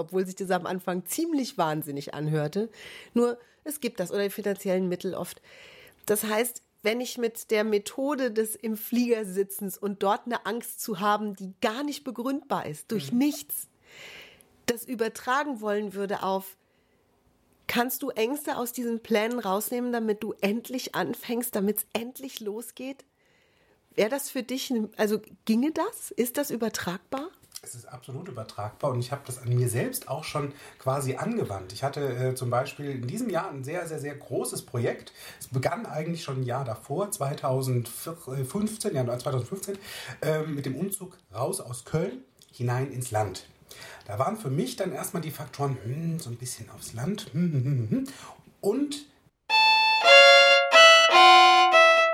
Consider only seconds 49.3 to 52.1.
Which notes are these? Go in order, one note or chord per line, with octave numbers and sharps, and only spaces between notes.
A5
C#5 F5
E5 F#6
F4 F#5
E5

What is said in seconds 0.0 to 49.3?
obwohl sich das am Anfang ziemlich wahnsinnig anhörte. Nur es gibt das oder die finanziellen Mittel oft. Das heißt, wenn ich mit der Methode des im Flieger sitzens und dort eine Angst zu haben, die gar nicht begründbar ist, durch mhm. nichts, das übertragen wollen würde auf Kannst du Ängste aus diesen Plänen rausnehmen, damit du endlich anfängst, damit es endlich losgeht? Wäre das für dich, also ginge das? Ist das übertragbar? Es ist absolut übertragbar und ich habe das an mir selbst auch schon quasi angewandt. Ich hatte äh, zum Beispiel in diesem Jahr ein sehr, sehr, sehr großes Projekt. Es begann eigentlich schon ein Jahr davor, 2015, ja, 2015, äh, mit dem Umzug raus aus Köln hinein ins Land. Da waren für mich dann erstmal die Faktoren, hm, so ein bisschen aufs Land hm, hm, hm, hm. und